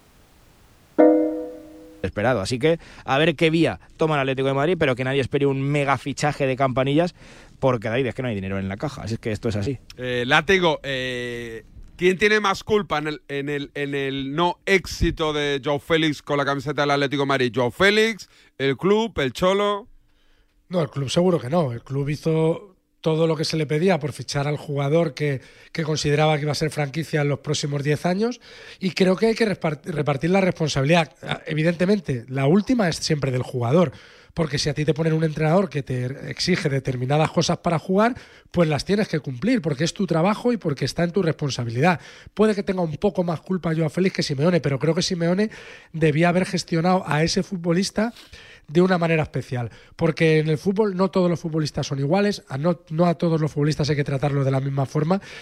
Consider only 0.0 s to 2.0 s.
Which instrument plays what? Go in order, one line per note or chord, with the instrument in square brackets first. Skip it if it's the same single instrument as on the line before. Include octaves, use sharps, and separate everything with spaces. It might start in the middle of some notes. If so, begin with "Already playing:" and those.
[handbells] D#4 B4 D5 D#5 F5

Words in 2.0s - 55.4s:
esperado. Así que a ver qué vía toma el Atlético de Madrid, pero que nadie espere un mega fichaje de campanillas, porque David es que no hay dinero en la caja. Así es que esto es así. Eh, Látigo, eh, ¿quién tiene más culpa en el, en, el, en el no éxito de Joe Félix con la camiseta del Atlético de Madrid? ¿Joe Félix, el club, el Cholo? No, el club seguro que no. El club hizo todo lo que se le pedía por fichar al jugador que, que consideraba que iba a ser franquicia en los próximos 10 años y creo que hay que repart- repartir la responsabilidad. Ah, Evidentemente, la última es siempre del jugador, porque si a ti te ponen un entrenador que te exige determinadas cosas para jugar, pues las tienes que cumplir, porque es tu trabajo y porque está en tu responsabilidad. Puede que tenga un poco más culpa yo a Félix que Simeone, pero creo que Simeone debía haber gestionado a ese futbolista de una manera especial. Porque en el fútbol no todos los futbolistas son iguales, no, no a todos los futbolistas hay que tratarlo de la misma forma.